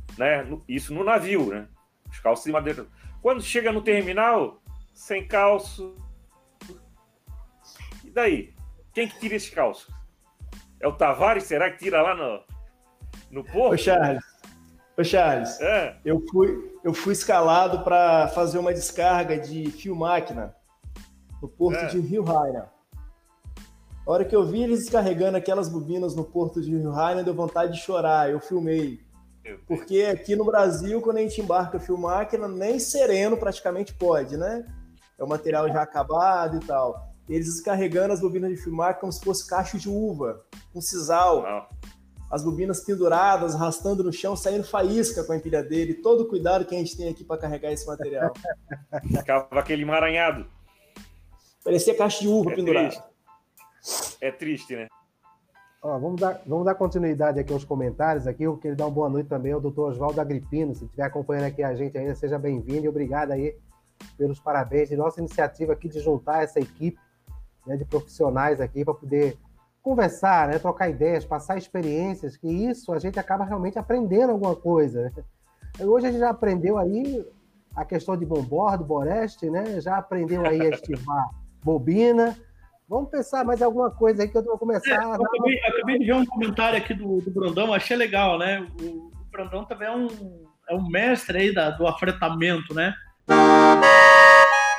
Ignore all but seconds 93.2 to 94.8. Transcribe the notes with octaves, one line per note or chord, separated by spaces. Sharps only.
D#3 A#3 D#4 G4 A#4
C#5 D#5 A#5 B5
G#5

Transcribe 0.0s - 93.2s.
né? Isso no navio, né? Os calços de madeira. Quando chega no terminal, sem calço. E daí? Quem que tira esse calço? É o Tavares? Será que tira lá no, no porto? Ô, Charles. Ô, Charles. É. Eu, fui, eu fui escalado para fazer uma descarga de fio máquina no porto é. de Rio Raina. A hora que eu vi eles descarregando aquelas bobinas no porto de Rio Raina, deu vontade de chorar. Eu filmei. Porque aqui no Brasil, quando a gente embarca fio máquina, nem sereno praticamente pode, né? É o material já acabado e tal eles descarregando as bobinas de filmar como se fosse cacho de uva, com sisal. Não. As bobinas penduradas, arrastando no chão, saindo faísca com a empilhadeira e todo o cuidado que a gente tem aqui para carregar esse material. Ficava aquele emaranhado. Parecia caixa de uva é pendurada. Triste. É triste, né? Ó, vamos, dar, vamos dar continuidade aqui aos comentários. Aqui, eu queria dar uma boa noite também ao doutor Oswaldo Agripino. Se estiver acompanhando aqui a gente ainda, seja bem-vindo e obrigado aí pelos parabéns de nossa iniciativa aqui de juntar essa equipe né, de profissionais aqui para poder conversar, né, trocar ideias, passar experiências, que isso a gente acaba realmente aprendendo alguma coisa. Né? Hoje a gente já aprendeu aí a questão de bombordo, boreste, né? Já aprendeu aí a estivar bobina. Vamos pensar mais alguma coisa aí que eu vou começar. É, eu, acabei, acabei, de ver um comentário aqui do, do Brandão, achei legal, né? O, o Brandão também é um, é um mestre aí da, do afretamento, né?